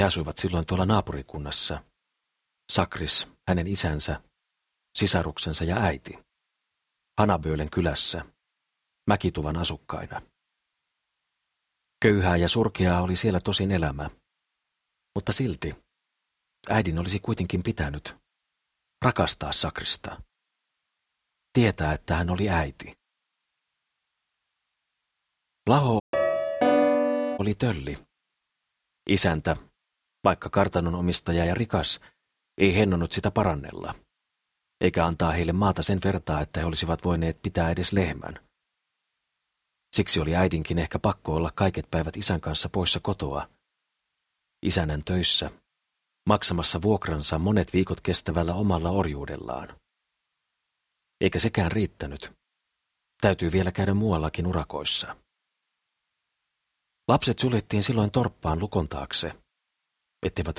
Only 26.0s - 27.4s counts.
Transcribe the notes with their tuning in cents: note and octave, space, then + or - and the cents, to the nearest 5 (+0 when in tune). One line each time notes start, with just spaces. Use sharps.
C#5 +45 E5 -45
B3 +0 D4 -10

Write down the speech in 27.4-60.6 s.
oli tölli. Isäntä, vaikka kartanon omistaja ja rikas, ei hennonut sitä parannella, eikä antaa heille maata sen vertaa, että he olisivat voineet pitää edes lehmän. Siksi oli äidinkin ehkä pakko olla kaiket päivät isän kanssa poissa kotoa. Isänän töissä, maksamassa vuokransa monet viikot kestävällä omalla orjuudellaan. Eikä sekään riittänyt. Täytyy vielä käydä muuallakin urakoissa. Lapset suljettiin silloin torppaan lukon taakse, etteivät